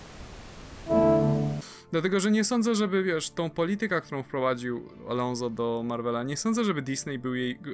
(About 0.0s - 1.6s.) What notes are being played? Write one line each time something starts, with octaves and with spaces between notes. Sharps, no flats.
E2 D3 A3 E4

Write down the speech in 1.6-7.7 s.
Dlatego, że nie sądzę, żeby, wiesz, tą politykę, którą wprowadził Alonso do Marvela, nie sądzę, żeby Disney był jej